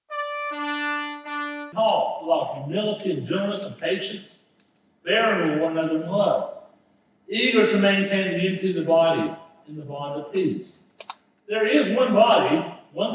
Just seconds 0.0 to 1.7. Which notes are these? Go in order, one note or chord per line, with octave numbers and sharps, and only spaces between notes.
D5
D4
D4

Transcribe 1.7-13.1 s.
called, with all humility and gentleness and patience, bearing with one another in love, eager to maintain the unity of the body in the bond of peace. There is one body, one